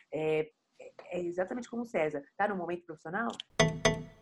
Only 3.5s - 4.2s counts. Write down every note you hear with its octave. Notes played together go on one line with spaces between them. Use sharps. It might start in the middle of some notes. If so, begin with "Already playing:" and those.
A3
A3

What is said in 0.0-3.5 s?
É, é exatamente como o César, tá no momento profissional